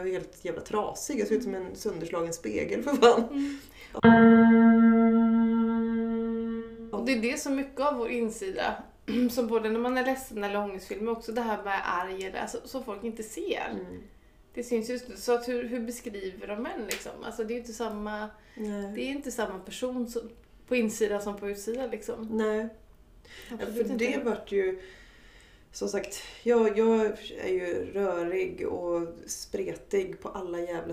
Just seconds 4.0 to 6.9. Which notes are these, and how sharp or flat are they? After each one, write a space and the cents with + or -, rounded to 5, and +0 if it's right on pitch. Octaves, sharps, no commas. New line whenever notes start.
A#3 -40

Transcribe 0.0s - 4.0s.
jag är helt jävla trasig. Jag ser ut som en sönderslagen spegel för fan. Mm. Ja.